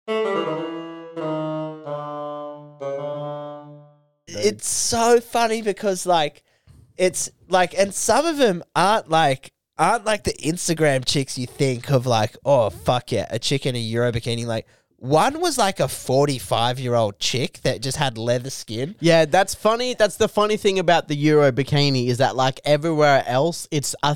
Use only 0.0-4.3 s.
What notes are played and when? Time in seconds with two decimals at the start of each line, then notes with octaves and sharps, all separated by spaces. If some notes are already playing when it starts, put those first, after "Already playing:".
0.08 A3
0.25 G3
0.35 E3
0.46 D#3
0.56 E3
1.16 E3
1.21 D#3
1.86 D3
2.81 C#3
2.97 D3
3.14 D3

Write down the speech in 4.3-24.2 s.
dude. It's so funny because like it's like and some of them aren't like aren't like the Instagram chicks you think of like, oh fuck yeah, a chick in a Euro bikini. Like one was like a forty five year old chick that just had leather skin. Yeah, that's funny. That's the funny thing about the Euro bikini is that like everywhere else, it's a